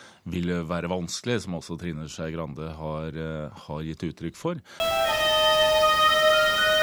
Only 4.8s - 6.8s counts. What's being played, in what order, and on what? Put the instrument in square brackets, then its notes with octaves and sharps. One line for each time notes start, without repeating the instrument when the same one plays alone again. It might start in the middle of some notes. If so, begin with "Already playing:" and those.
Already playing: [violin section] E5
[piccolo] G5
[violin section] D#5 [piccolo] A5
[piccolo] D#6
E6
F6
F#6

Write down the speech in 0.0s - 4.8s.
vil være vanskelig, som også Trine Skei Grande har, har gitt uttrykk for.